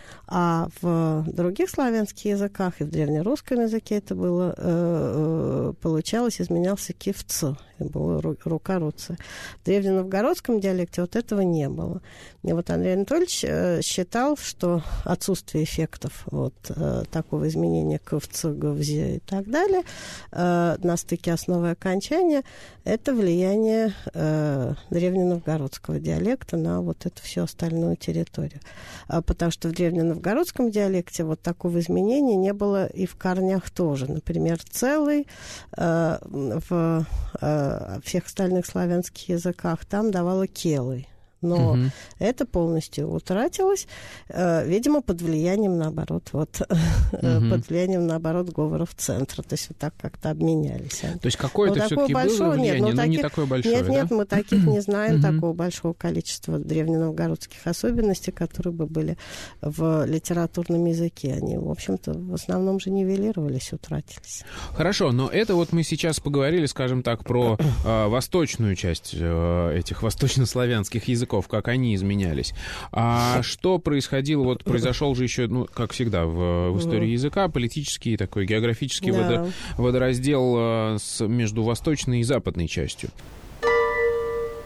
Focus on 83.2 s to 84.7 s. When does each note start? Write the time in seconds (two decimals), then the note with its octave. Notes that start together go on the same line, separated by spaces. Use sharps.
83.63 A#4 D5 B5
83.97 A#4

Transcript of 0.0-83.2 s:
А в других славянских языках и в древнерусском языке это было, э, получалось, изменялся языке было рука руца. В древненовгородском диалекте вот этого не было. И вот Андрей Анатольевич э, считал, что отсутствие эффектов вот э, такого изменения к в «ц», г, в «зе» и так далее э, на стыке основы и окончания– это влияние древненовгородского диалекта на вот эту всю остальную территорию. А потому что в древненовгородском диалекте вот такого изменения не было и в корнях тоже. Например, целый в всех остальных славянских языках там давала келый но угу. это полностью утратилось, э, видимо, под влиянием, наоборот, вот, угу. под влиянием, наоборот, говоров центра. То есть вот так как-то обменялись. То есть какое-то ну, все-таки было влияние, нет, ну, но таких, не такое большое, Нет, да? нет, мы таких не знаем, такого большого количества древненовгородских особенностей, которые бы были в литературном языке. Они, в общем-то, в основном же нивелировались, утратились. Хорошо, но это вот мы сейчас поговорили, скажем так, про э, восточную часть э, этих восточнославянских языков языков, как они изменялись. А что происходило, вот произошел же еще, ну, как всегда, в, в истории языка, политический такой географический да. водо, водораздел э, с, между восточной и западной частью.